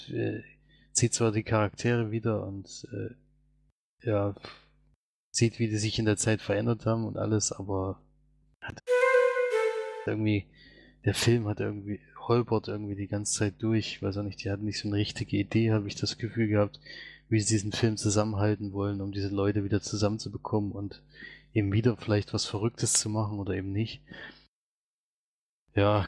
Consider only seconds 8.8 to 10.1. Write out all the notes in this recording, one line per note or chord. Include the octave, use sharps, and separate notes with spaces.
B4
C5
B4
A4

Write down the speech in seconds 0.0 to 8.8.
äh, sieht zwar die Charaktere wieder und äh, ja, sieht, wie die sich in der Zeit verändert haben und alles, aber hat